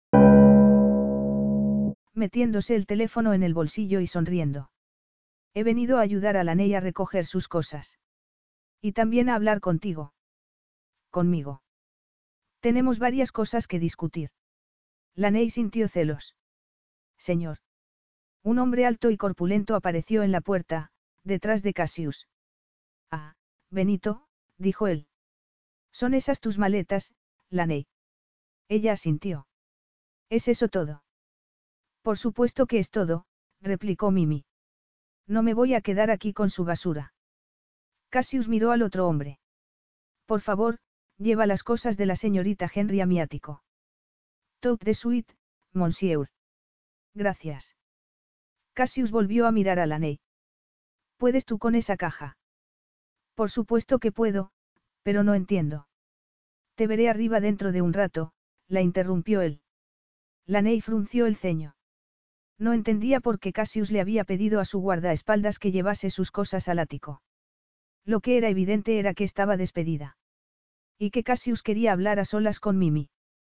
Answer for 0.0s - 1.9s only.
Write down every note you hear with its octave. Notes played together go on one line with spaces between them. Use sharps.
C#2 B4 G5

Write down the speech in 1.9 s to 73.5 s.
metiéndose el teléfono en el bolsillo y sonriendo. He venido a ayudar a la Ney a recoger sus cosas. Y también a hablar contigo. Conmigo. Tenemos varias cosas que discutir. La Ney sintió celos. Señor. Un hombre alto y corpulento apareció en la puerta, detrás de Cassius. Ah, Benito, dijo él. Son esas tus maletas, Laney. Ella asintió. ¿Es eso todo? Por supuesto que es todo, replicó Mimi. No me voy a quedar aquí con su basura. Cassius miró al otro hombre. Por favor, lleva las cosas de la señorita Henry a mi ático. Tout de suite, monsieur. Gracias. Cassius volvió a mirar a Laney. ¿Puedes tú con esa caja? Por supuesto que puedo, pero no entiendo. Te veré arriba dentro de un rato, la interrumpió él. Laney frunció el ceño. No entendía por qué Cassius le había pedido a su guardaespaldas que llevase sus cosas al ático. Lo que era evidente era que estaba despedida. Y que Cassius quería hablar a solas con Mimi.